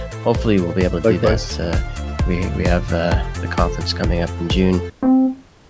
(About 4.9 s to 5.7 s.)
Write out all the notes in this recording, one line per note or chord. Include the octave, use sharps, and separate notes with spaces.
C4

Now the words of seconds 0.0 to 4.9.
Hopefully, we'll be able to Likewise. do that uh, we, we have uh, the conference coming up in June.